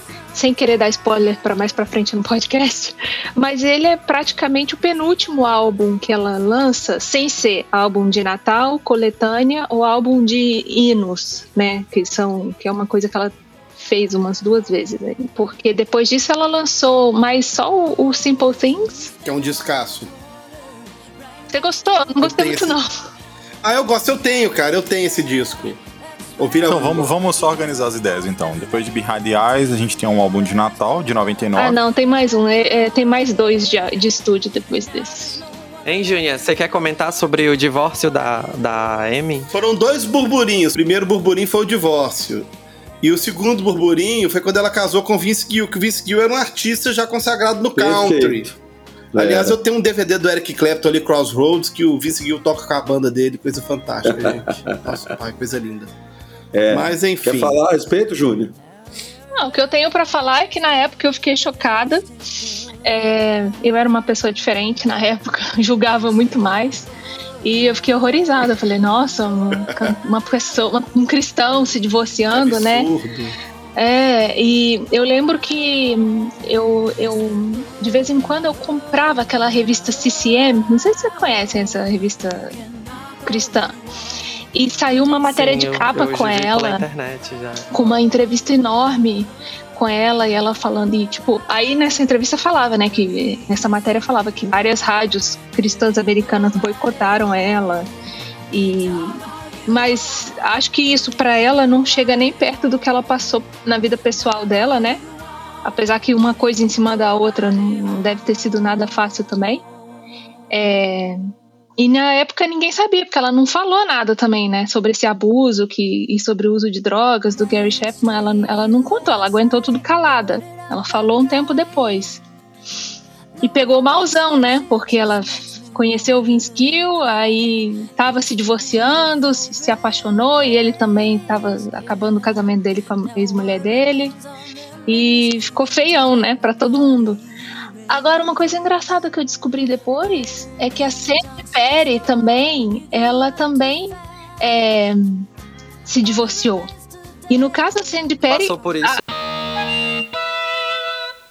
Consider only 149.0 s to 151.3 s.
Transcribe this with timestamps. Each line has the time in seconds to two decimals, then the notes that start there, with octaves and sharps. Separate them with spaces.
149.09 A#3 D#5
149.56 G#5
149.67 F7
150.14 B4 E5